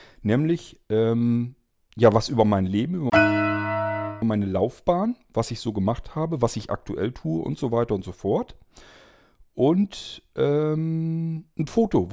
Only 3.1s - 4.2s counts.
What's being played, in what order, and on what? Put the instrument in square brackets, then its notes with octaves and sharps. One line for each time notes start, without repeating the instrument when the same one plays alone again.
[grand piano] G#2 E5 F#6 D#7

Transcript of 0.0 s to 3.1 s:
Nämlich, ähm, ja, was über mein Leben, über